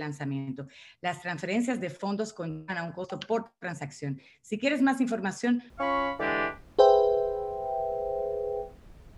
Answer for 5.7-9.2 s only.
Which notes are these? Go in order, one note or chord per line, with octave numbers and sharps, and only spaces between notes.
C#4 F4 F5 B5 C#6
D3 E3 G#3 D4 G4 D5
G#4 B4 C5 E5 G5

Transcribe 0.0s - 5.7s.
lanzamiento. Las transferencias de fondos conllevan a un costo por transacción. Si quieres más información,